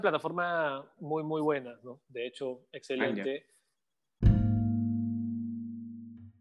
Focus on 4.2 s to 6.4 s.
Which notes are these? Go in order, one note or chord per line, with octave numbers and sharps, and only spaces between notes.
G#2 A#3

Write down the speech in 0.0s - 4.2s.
plataforma muy, muy buena, ¿no? De hecho, excelente.